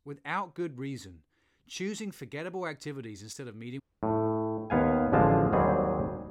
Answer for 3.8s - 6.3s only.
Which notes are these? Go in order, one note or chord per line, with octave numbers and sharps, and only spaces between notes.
A2
D#2 B3 F5 G#5
A1 D3 F3 G#3 F4 A5
D#2 G#2 F#3 G3 C4 G#4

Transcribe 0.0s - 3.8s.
without good reason, choosing forgettable activities instead of meeting